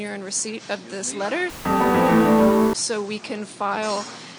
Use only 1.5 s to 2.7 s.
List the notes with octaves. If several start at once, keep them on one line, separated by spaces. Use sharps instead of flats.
F2 G3
G3 B3
F2 F3
E3 A3
A3 D4
G3